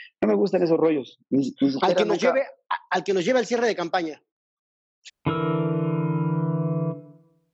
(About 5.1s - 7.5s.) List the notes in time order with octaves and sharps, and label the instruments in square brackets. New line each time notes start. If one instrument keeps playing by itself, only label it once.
[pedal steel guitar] D3 E3 A#4 E6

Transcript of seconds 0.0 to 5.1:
No me gustan esos rollos. al, que nos lleve, al que nos lleve al cierre de campaña.